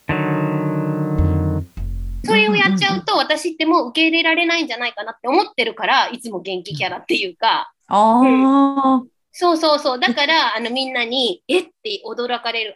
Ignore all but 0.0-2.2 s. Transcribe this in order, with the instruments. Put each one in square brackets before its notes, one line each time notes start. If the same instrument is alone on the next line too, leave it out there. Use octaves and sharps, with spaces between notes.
[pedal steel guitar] D3 D#3 F#3
[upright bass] F2
F1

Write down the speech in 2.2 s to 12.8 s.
それをやっちゃうと、私ってもう受け入れられないんじゃないかなって思ってるから、いつも元気キャラっていうか。ああ、そうそうそう。だから、あの、みんなに、えって驚かれる。